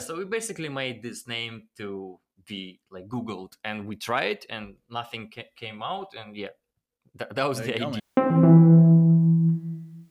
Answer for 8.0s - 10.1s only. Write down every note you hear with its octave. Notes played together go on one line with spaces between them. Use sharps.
C4
E3
E3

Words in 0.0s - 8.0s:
so we basically made this name to be like googled and we tried and nothing ca- came out and yeah that, that was There the you go, man.